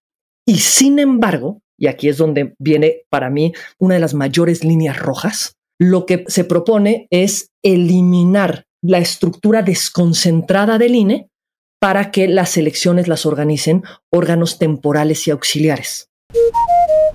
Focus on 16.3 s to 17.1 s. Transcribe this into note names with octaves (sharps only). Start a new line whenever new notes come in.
A#4
A#5
F5
D#5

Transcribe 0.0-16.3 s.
Y sin embargo, y aquí es donde viene para mí una de las mayores líneas rojas, lo que se propone es eliminar la estructura desconcentrada del INE para que las elecciones las organicen órganos temporales y auxiliares.